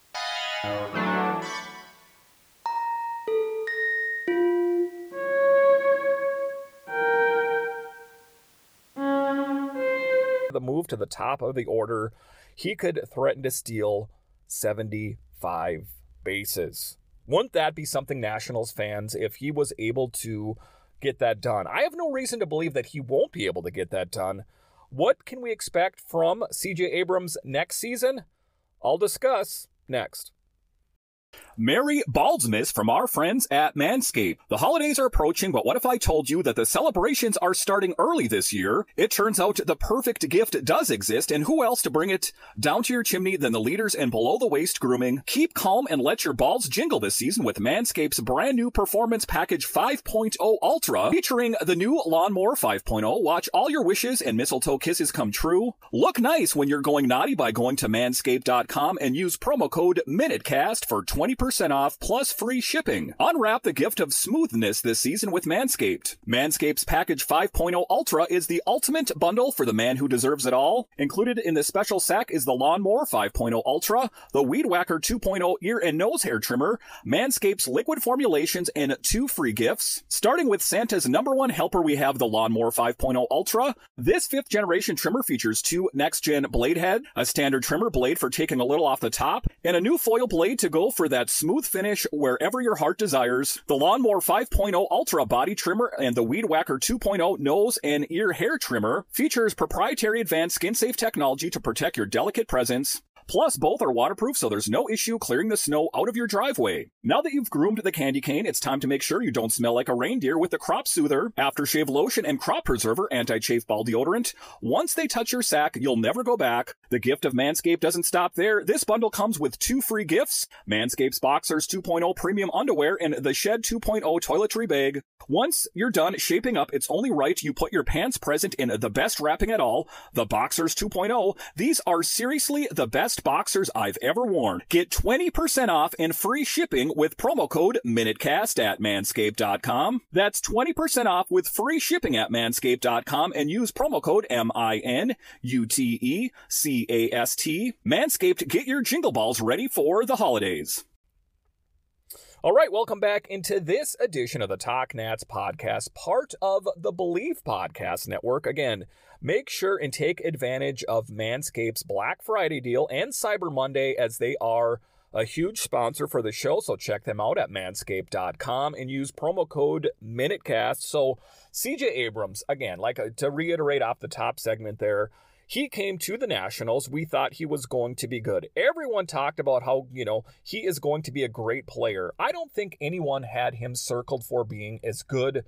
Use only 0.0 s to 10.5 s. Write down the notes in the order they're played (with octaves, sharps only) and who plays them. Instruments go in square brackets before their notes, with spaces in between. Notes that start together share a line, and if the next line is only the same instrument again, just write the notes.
[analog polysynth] D#5 F5 F#5 G#5 B5 A6
G#2
E3 F#3 A3 D4
B5 C#6 G6 A6 B6 C#7
[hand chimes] A#5
A4
A#6
F4
[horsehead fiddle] C#5
A#4 G5
C#4
C5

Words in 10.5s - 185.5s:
the move to the top of the order, he could threaten to steal 75 bases. Wouldn't that be something Nationals fans, if he was able to get that done? I have no reason to believe that he won't be able to get that done. What can we expect from CJ Abrams next season? I'll discuss next. Merry Baldsmas from our friends at Manscaped. The holidays are approaching, but what if I told you that the celebrations are starting early this year? It turns out the perfect gift does exist, and who else to bring it down to your chimney than the leaders in below the waist grooming? Keep calm and let your balls jingle this season with Manscaped's brand new Performance Package 5.0 Ultra, featuring the new Lawnmower 5.0. Watch all your wishes and mistletoe kisses come true. Look nice when you're going naughty by going to manscaped.com and use promo code MINUTECAST for 20% 20% off plus free shipping. Unwrap the gift of smoothness this season with Manscaped. Manscaped's Package 5.0 Ultra is the ultimate bundle for the man who deserves it all. Included in this special sack is the Lawnmower 5.0 Ultra, the Weed Whacker 2.0 ear and nose hair trimmer, Manscaped's liquid formulations, and two free gifts. Starting with Santa's number one helper, we have the Lawnmower 5.0 Ultra. This fifth generation trimmer features two next gen blade head, a standard trimmer blade for taking a little off the top, and a new foil blade to go for that smooth finish wherever your heart desires. The Lawnmower 5.0 Ultra Body Trimmer and the Weed Whacker 2.0 Nose and Ear Hair Trimmer features proprietary advanced skin safe technology to protect your delicate presence. Plus, both are waterproof, so there's no issue clearing the snow out of your driveway. Now that you've groomed the candy cane, it's time to make sure you don't smell like a reindeer with the Crop Soother, Aftershave Lotion, and Crop Preserver Anti-Chafe Ball Deodorant. Once they touch your sack, you'll never go back. The gift of Manscaped doesn't stop there. This bundle comes with two free gifts, Manscaped's Boxers 2.0 Premium Underwear and the Shed 2.0 Toiletry Bag. Once you're done shaping up, it's only right you put your pants present in the best wrapping at all, the Boxers 2.0. These are seriously the best best boxers I've ever worn. Get 20% off and free shipping with promo code MINUTECAST at manscaped.com. That's 20% off with free shipping at manscaped.com and use promo code M-I-N-U-T-E-C-A-S-T. Manscaped, get your jingle balls ready for the holidays. All right, welcome back into this edition of the Talk Nats podcast, part of the Believe Podcast Network. Again, make sure and take advantage of Manscaped's Black Friday deal and Cyber Monday as they are a huge sponsor for the show, so check them out at manscaped.com and use promo code MINUTECAST. So, CJ Abrams, again, like uh, to reiterate off the top segment there, he came to the Nationals. We thought he was going to be good. Everyone talked about how, you know, he is going to be a great player. I don't think anyone had him circled for being as good